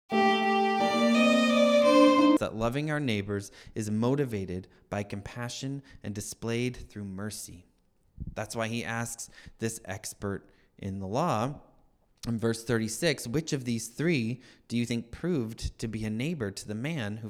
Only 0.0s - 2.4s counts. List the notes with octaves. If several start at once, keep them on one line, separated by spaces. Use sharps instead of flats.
A3 G4
G4
A#3 D5
C4 D#5
D5
D4 C5
D4
D#4